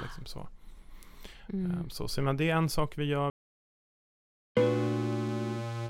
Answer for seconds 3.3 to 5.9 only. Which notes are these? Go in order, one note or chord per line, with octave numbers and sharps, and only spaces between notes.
A#2 A3 D4 F#4 B4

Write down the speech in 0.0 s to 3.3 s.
Liksom så. Mm. Eh, Så, så men det är en sak vi gör.